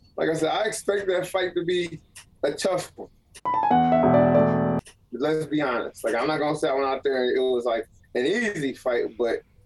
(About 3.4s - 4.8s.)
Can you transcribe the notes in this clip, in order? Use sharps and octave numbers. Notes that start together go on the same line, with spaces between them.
B5
A5
G#5
E2 F#5
E5
E1
D5
A3 D5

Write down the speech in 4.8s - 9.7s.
Let's be honest. Like, I'm not going to say I went out there and it was like an easy fight, but